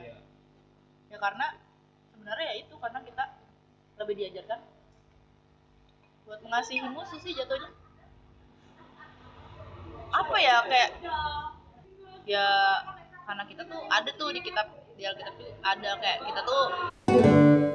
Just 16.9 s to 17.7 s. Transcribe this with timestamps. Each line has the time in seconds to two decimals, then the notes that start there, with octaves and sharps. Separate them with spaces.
17.08 F#4
17.13 B3
17.18 A3
17.24 D3